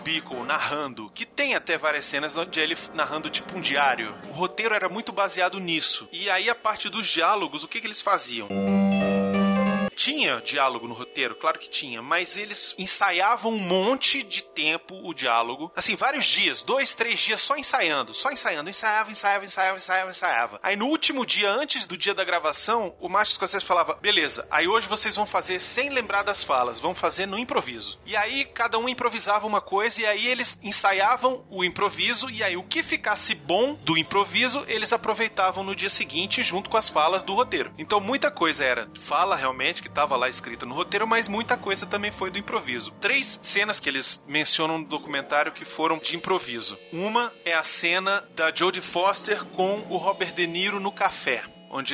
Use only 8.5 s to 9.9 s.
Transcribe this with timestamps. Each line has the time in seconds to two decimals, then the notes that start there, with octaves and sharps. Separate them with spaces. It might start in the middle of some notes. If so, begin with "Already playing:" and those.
Already playing: G2 F5
8.67 G3
8.92 E5
9.01 G2 D#5
9.34 G3 D5
9.56 C5
9.66 G#3 C#5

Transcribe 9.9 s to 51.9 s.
Tinha diálogo no roteiro, claro que tinha, mas eles ensaiavam um monte de tempo o diálogo. Assim, vários dias, dois, três dias só ensaiando, só ensaiando, ensaiava, ensaiava, ensaiava, ensaiava, ensaiava. Aí no último dia, antes do dia da gravação, o Martin Scorsese falava: beleza, aí hoje vocês vão fazer sem lembrar das falas, vão fazer no improviso. E aí cada um improvisava uma coisa e aí eles ensaiavam o improviso e aí o que ficasse bom do improviso, eles aproveitavam no dia seguinte junto com as falas do roteiro. Então muita coisa era fala realmente que estava lá escrita no roteiro, mas muita coisa também foi do improviso. Três cenas que eles mencionam no documentário que foram de improviso. Uma é a cena da Jodie Foster com o Robert De Niro no café onde